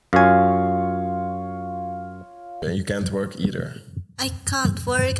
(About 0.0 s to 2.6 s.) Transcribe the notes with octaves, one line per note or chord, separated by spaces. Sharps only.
F#2 F4 C#5 F5 G#5